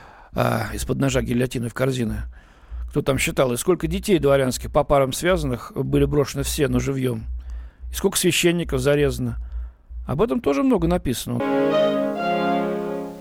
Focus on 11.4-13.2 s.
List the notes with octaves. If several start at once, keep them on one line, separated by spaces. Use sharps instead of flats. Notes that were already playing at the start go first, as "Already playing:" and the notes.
Already playing: D#3 G#3 C#4
D#5
F3 G#3 C#4 F5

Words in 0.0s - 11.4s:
а, из-под ножа гильотины в корзины. Кто там считал, и сколько детей дворянских по парам связанных были брошены все, но живьем. И сколько священников зарезано. Об этом тоже много написано.